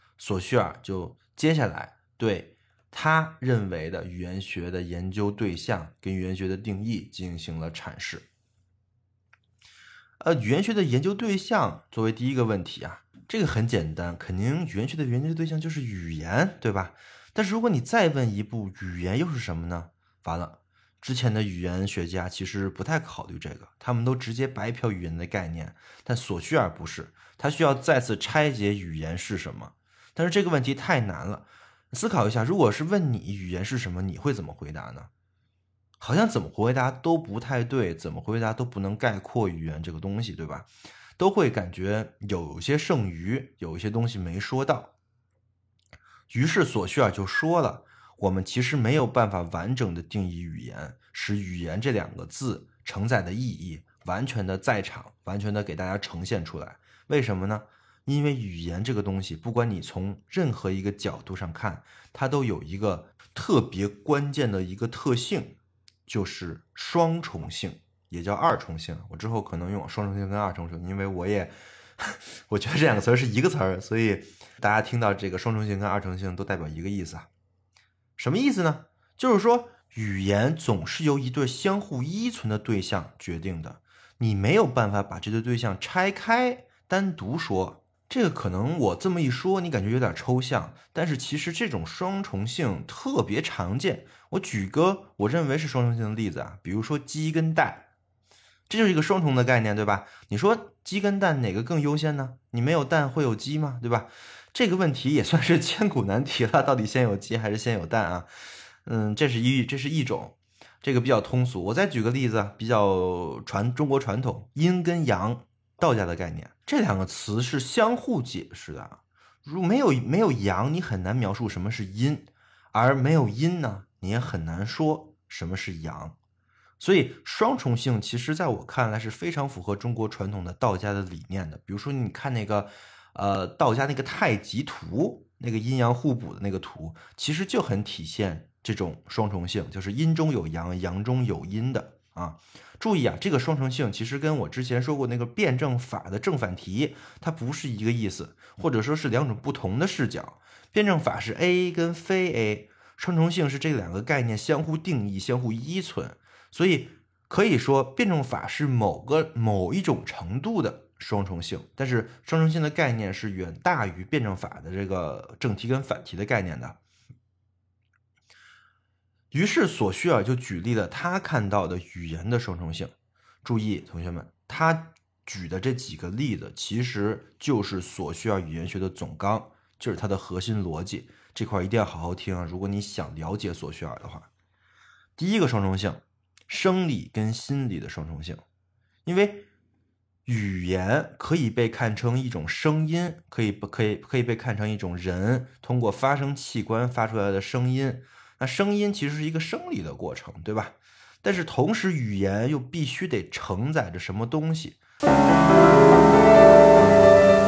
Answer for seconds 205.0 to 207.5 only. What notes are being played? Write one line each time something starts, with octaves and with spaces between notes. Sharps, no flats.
D4
C#2 C#4
E3
G3 E4
F4
E4
C#3
C#2 G4
E3 A4
E5
G3 D5
C#3 E5
G2 D5
E5
G3 D5
G2 E5
D5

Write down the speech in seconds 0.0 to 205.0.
索绪尔就接下来对他认为的语言学的研究对象跟语言学的定义进行了阐释。呃，语言学的研究对象作为第一个问题啊。这个很简单，肯定语言学的研究对象就是语言，对吧？但是如果你再问一步，语言又是什么呢？完了，之前的语言学家其实不太考虑这个，他们都直接白嫖语言的概念。但索绪尔不是，他需要再次拆解语言是什么。但是这个问题太难了，思考一下，如果是问你语言是什么，你会怎么回答呢？好像怎么回答都不太对，怎么回答都不能概括语言这个东西，对吧？都会感觉有些剩余，有一些东西没说到。于是索绪尔就说了：“我们其实没有办法完整的定义语言，使语言这两个字承载的意义完全的在场，完全的给大家呈现出来。为什么呢？因为语言这个东西，不管你从任何一个角度上看，它都有一个特别关键的一个特性，就是双重性。”也叫二重性，我之后可能用双重性跟二重性，因为我也我觉得这两个词儿是一个词儿，所以大家听到这个双重性跟二重性都代表一个意思啊。什么意思呢？就是说语言总是由一对相互依存的对象决定的，你没有办法把这对对象拆开单独说。这个可能我这么一说，你感觉有点抽象，但是其实这种双重性特别常见。我举个我认为是双重性的例子啊，比如说鸡跟蛋。这就是一个双重的概念，对吧？你说鸡跟蛋哪个更优先呢？你没有蛋会有鸡吗？对吧？这个问题也算是千古难题了，到底先有鸡还是先有蛋啊？嗯，这是一这是一种，这个比较通俗。我再举个例子，比较传中国传统，阴跟阳，道家的概念，这两个词是相互解释的。如没有没有阳，你很难描述什么是阴；而没有阴呢，你也很难说什么是阳。所以双重性其实在我看来是非常符合中国传统的道家的理念的。比如说，你看那个，呃，道家那个太极图，那个阴阳互补的那个图，其实就很体现这种双重性，就是阴中有阳，阳中有阴的啊。注意啊，这个双重性其实跟我之前说过那个辩证法的正反题，它不是一个意思，或者说是两种不同的视角。辩证法是 A 跟非 A，双重性是这两个概念相互定义、相互依存。所以可以说，辩证法是某个某一种程度的双重性，但是双重性的概念是远大于辩证法的这个正题跟反题的概念的。于是索绪尔就举例了他看到的语言的双重性。注意，同学们，他举的这几个例子其实就是索绪尔语言学的总纲，就是它的核心逻辑。这块一定要好好听啊！如果你想了解索绪尔的话，第一个双重性。生理跟心理的双重性，因为语言可以被看成一种声音，可以不可以可以被看成一种人通过发声器官发出来的声音。那声音其实是一个生理的过程，对吧？但是同时，语言又必须得承载着什么东西？